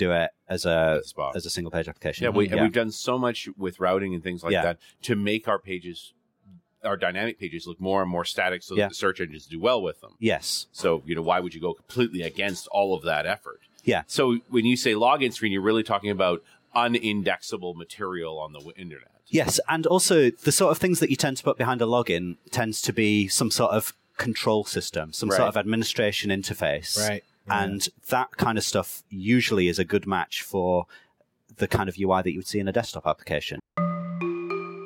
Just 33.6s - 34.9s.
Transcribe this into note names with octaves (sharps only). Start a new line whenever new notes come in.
F3
F4
G4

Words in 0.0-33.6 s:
do it as a As a as a single page application. Yeah, we, and we've done so much with routing and things like Yeah. that to make our pages, our dynamic pages, look more and more static, so Yeah. that the search engines do well with them. yes. So you know, why would you go completely against all of that effort? Yeah. So when you say login screen, you're really talking about unindexable material on the w- internet. Yes, and also the sort of things that you tend to put behind a login tends to be some sort of control system, some Right. sort of administration interface. Right. Mm. And that kind of stuff usually is a good match for the kind of UI that you would see in a desktop application.